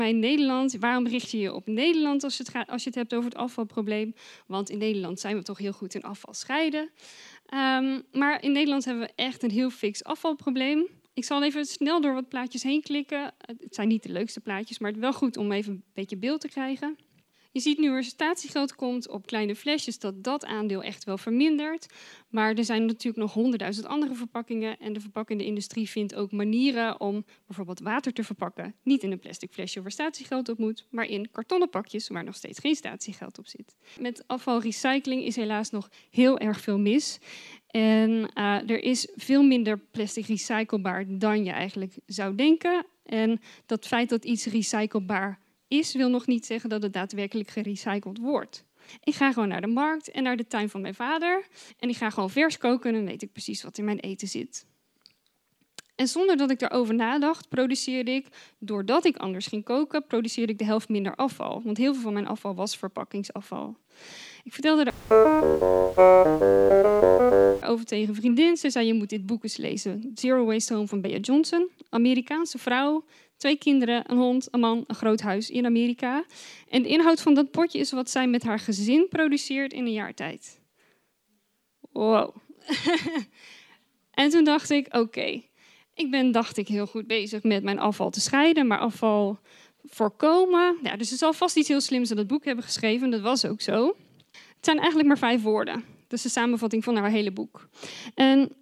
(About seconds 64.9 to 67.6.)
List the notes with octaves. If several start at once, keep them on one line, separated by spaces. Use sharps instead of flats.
A3
D#4
D#2
F#2
F#3
D#3
G2
G3
G#3
F#2
B3
G2